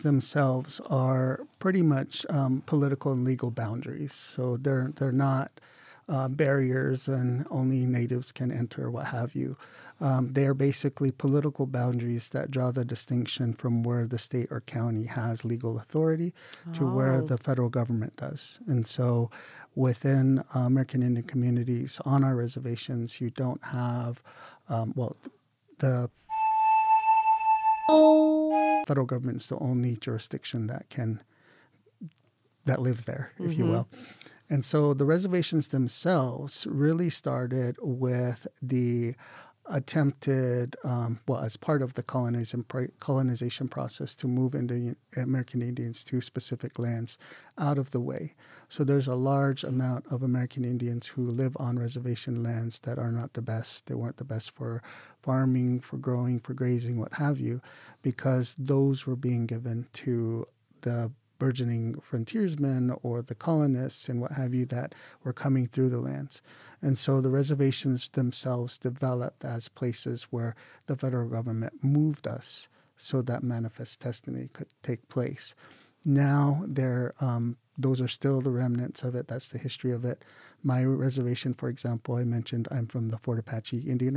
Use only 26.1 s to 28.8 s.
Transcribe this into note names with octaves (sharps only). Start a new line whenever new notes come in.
A5
D#4
G#5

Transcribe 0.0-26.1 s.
themselves are pretty much um, political and legal boundaries. So they're they're not uh, barriers and only natives can enter, what have you. Um, they are basically political boundaries that draw the distinction from where the state or county has legal authority to where the federal government does. And so, within uh, American Indian communities on our reservations, you don't have um, well the